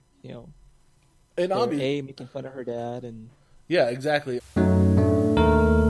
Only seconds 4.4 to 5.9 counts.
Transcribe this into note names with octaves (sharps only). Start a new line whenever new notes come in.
F#2 F#3 A3 D#4
A2 A3 D4
D#2 D#3 A3 A#4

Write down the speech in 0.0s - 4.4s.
you know And they're obvi- a making fun of her dad and Yeah, exactly.